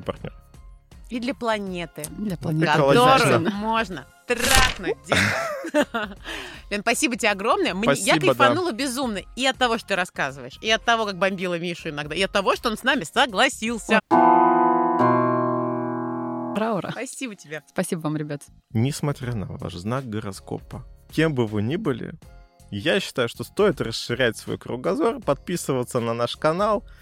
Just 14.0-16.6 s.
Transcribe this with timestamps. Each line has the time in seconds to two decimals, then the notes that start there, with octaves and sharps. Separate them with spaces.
14.11 E3 F3 B3
14.99 B2 C6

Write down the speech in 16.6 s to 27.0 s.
Ура, ура. Спасибо тебе. Спасибо вам, ребят. Несмотря на ваш знак гороскопа, кем бы вы ни были, я считаю, что стоит расширять свой кругозор, подписываться на наш канал,